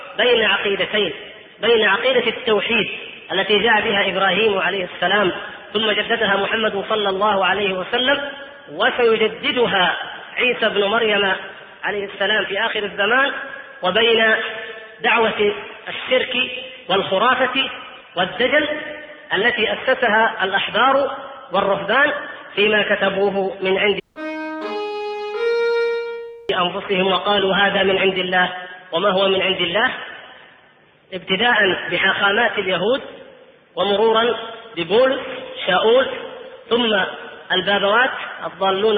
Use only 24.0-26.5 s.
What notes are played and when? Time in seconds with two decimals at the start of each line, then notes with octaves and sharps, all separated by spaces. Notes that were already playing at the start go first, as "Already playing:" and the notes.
24.17 D#4
24.61 G#4
25.37 A#4